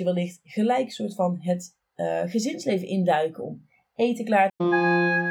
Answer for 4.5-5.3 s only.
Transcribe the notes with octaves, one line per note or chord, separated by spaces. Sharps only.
F3
G#5